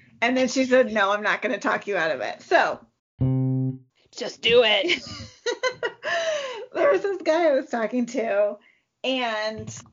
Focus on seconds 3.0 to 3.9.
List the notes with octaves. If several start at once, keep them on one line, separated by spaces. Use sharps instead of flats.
C3